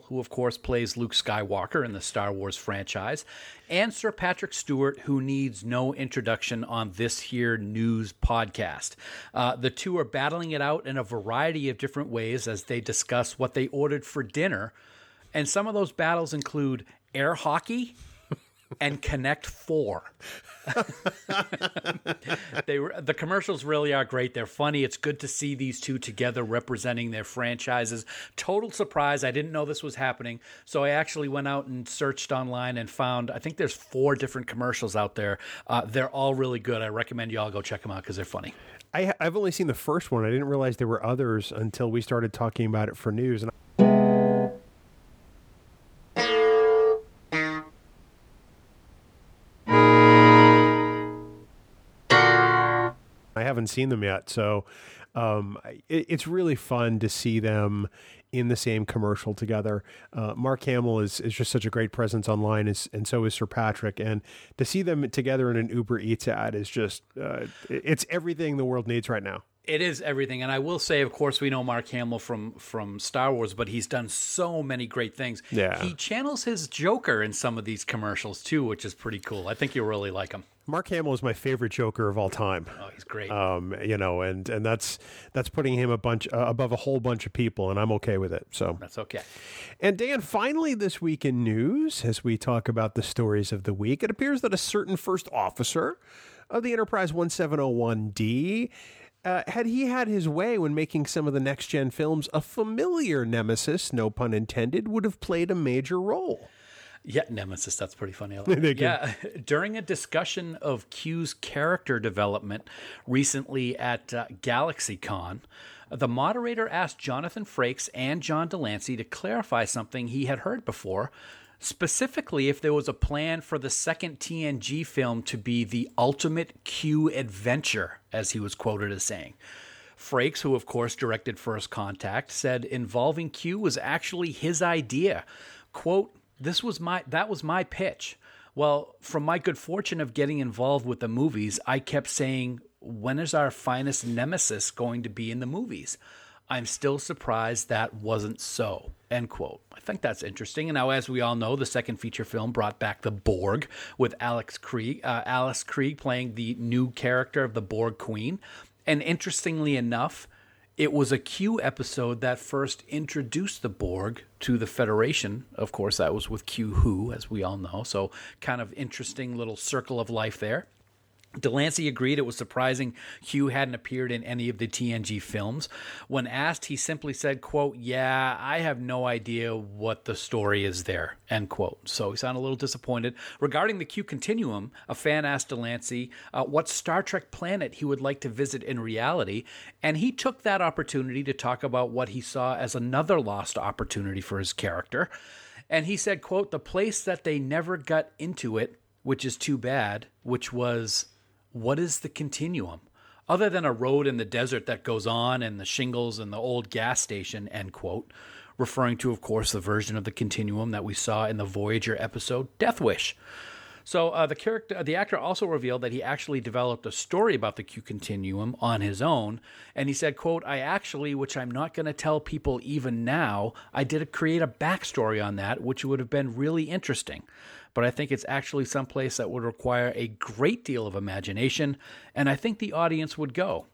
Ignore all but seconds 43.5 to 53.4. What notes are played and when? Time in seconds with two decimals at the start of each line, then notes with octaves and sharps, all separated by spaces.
43.79 C3 G#3 B3
46.16 A2 A#3
47.32 D#3
49.70 A#2 D#4 G#4 A#4 B5
52.10 A#2 D3 F4 F#4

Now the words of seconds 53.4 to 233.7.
I haven't seen them yet. So um, it, it's really fun to see them in the same commercial together. Uh, Mark Hamill is, is just such a great presence online, is, and so is Sir Patrick. And to see them together in an Uber Eats ad is just, uh, it's everything the world needs right now. It is everything, and I will say, of course, we know Mark Hamill from from Star Wars, but he's done so many great things. Yeah. he channels his Joker in some of these commercials too, which is pretty cool. I think you'll really like him. Mark Hamill is my favorite Joker of all time. Oh, he's great. Um, you know, and and that's that's putting him a bunch uh, above a whole bunch of people, and I'm okay with it. So That's okay. And Dan, finally this week in news, as we talk about the stories of the week, it appears that a certain first officer of the Enterprise 1701D, uh, had he had his way when making some of the next gen films, a familiar nemesis, no pun intended, would have played a major role. Yeah, Nemesis. That's pretty funny. Like it. Thank you. yeah, during a discussion of Q's character development recently at uh, GalaxyCon, the moderator asked Jonathan Frakes and John de Lancie to clarify something he had heard before. Specifically, if there was a plan for the second TNG film to be the ultimate Q adventure, as he was quoted as saying. Frakes, who of course directed First Contact, said involving Q was actually his idea, quote, this was my that was my pitch. Well, from my good fortune of getting involved with the movies, I kept saying, when is our finest nemesis going to be in the movies? I'm still surprised that wasn't so. End quote. I think that's interesting. And now, as we all know, the second feature film brought back the Borg with Alex Krieg, uh, Alice Krige playing the new character of the Borg Queen. And interestingly enough, it was a Q episode that first introduced the Borg to the Federation. Of course, that was with Q Who, as we all know. So, kind of interesting little circle of life there. Delancey agreed it was surprising Q hadn't appeared in any of the TNG films. When asked, he simply said, quote, yeah, I have no idea what the story is there, end quote. So he sounded a little disappointed. Regarding the Q Continuum, a fan asked de Lancie uh, what Star Trek planet he would like to visit in reality, and he took that opportunity to talk about what he saw as another lost opportunity for his character. And he said, quote, the place that they never got into it, which is too bad, which was what is the continuum? Other than a road in the desert that goes on and the shingles and the old gas station, end quote, referring to, of course, the version of the continuum that we saw in the Voyager episode Death Wish. So uh, the character, the actor also revealed that he actually developed a story about the Q continuum on his own, and he said, "quote I actually, which I'm not going to tell people even now, I did create a backstory on that, which would have been really interesting." But I think it's actually someplace that would require a great deal of imagination, and I think the audience would go.